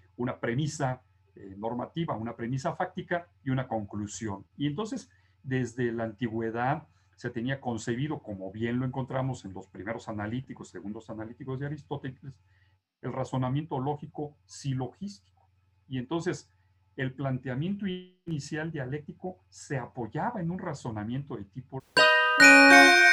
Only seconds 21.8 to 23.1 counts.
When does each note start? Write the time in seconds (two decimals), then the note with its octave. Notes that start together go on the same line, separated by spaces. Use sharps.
21.97 B4 D#5 G6 F7
22.40 C#4 F#6 A#6 D7 D#7
22.70 F4 G6 C#7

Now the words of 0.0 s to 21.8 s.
una premisa eh, normativa, una premisa fáctica y una conclusión. Y entonces, desde la antigüedad, se tenía concebido, como bien lo encontramos en los primeros analíticos, segundos analíticos de Aristóteles, el razonamiento lógico silogístico. Y entonces, el planteamiento inicial dialéctico se apoyaba en un razonamiento de tipo